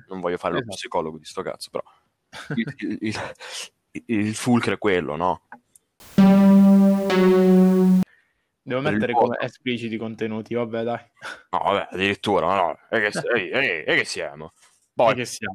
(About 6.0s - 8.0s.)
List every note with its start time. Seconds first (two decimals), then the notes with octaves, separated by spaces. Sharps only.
6.18 G3
7.10 F#3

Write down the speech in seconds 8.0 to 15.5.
Devo mettere vuoto. come espliciti contenuti, vabbè dai. No, vabbè, addirittura, no, è che, è, è- è che siamo. Poi E che siamo?